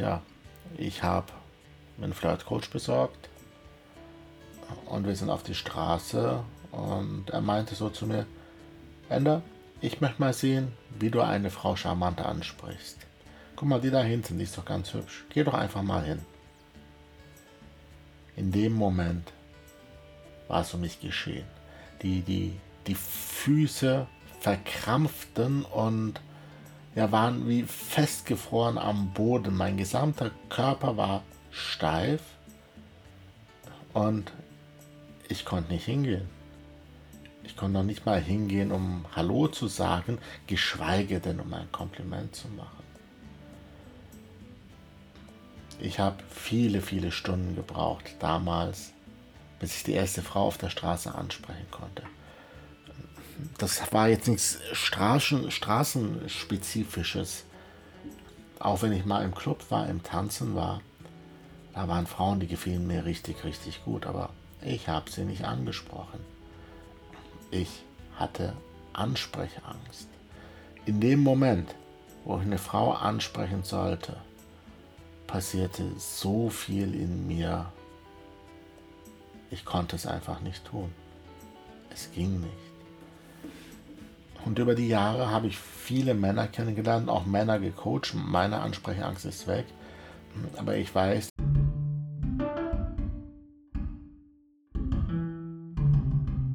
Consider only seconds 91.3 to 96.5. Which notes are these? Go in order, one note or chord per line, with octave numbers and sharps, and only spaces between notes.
D3
D3
C4
D4
E4
D4
D4
D4
C4
F#3
E3
D3
C3
C3
C3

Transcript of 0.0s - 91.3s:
ja, ich habe einen Flirtcoach besorgt und wir sind auf die Straße und er meinte so zu mir, Ender, ich möchte mal sehen, wie du eine Frau charmant ansprichst. Guck mal, die da hinten, die ist doch ganz hübsch. Geh doch einfach mal hin. In dem Moment war es um mich geschehen. Die, die, die Füße verkrampften und ja, waren wie festgefroren am Boden. Mein gesamter Körper war steif und ich konnte nicht hingehen. Ich konnte noch nicht mal hingehen, um Hallo zu sagen, geschweige denn, um ein Kompliment zu machen. Ich habe viele, viele Stunden gebraucht damals, bis ich die erste Frau auf der Straße ansprechen konnte das war jetzt nichts Straßen, Straßenspezifisches. Auch wenn ich mal im Club war, im Tanzen war, da waren Frauen, die gefielen mir richtig, richtig gut, aber ich habe sie nicht angesprochen. Ich hatte Ansprechangst. In dem Moment, wo ich eine Frau ansprechen sollte, passierte so viel in mir. Ich konnte es einfach nicht tun. Es ging nicht. Und über die Jahre habe ich viele Männer kennengelernt, auch Männer gecoacht. Meine Ansprechangst ist weg. Aber ich weiß,